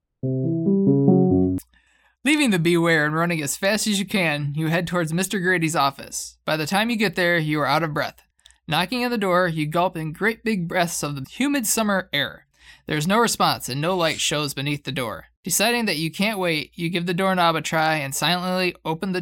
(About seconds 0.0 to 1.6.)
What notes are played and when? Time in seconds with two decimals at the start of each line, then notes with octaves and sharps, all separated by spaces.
0.23 C3
0.43 E3
0.66 G3
0.87 C#3
1.08 F#3
1.30 F#2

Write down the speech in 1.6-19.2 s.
Leaving the Beware and running as fast as you can, you head towards Mr. Grady's office. By the time you get there, you are out of breath. Knocking on the door, you gulp in great big breaths of the humid summer air. There's no response and no light shows beneath the door. Deciding that you can't wait, you give the doorknob a try and silently open the